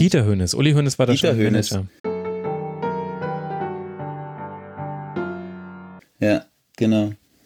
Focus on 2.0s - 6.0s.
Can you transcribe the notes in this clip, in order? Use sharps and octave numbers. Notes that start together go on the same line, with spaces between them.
F#2 A4
A4
D#3 G3 A4
F#2 A#4
D#3 G3 B4
G4
G2 F#4
D3 G3
G2
D3 G3
F#2 F4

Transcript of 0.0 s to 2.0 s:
Dieter Hoeneß. Uli Hoeneß war der Dieter Hoeneß.